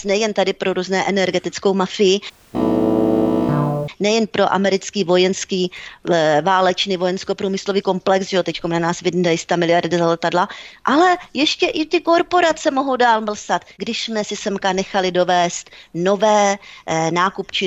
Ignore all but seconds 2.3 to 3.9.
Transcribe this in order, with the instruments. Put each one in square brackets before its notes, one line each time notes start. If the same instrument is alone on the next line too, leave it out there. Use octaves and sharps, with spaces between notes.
[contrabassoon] B1 [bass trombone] A2
[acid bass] D3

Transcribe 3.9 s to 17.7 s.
nejen pro americký vojenský e, válečný vojensko-průmyslový komplex, že jo, teď na nás vydají 100 miliardy za letadla, ale ještě i ty korporace mohou dál mlsat, když jsme si semka nechali dovést nové e, nákupčí,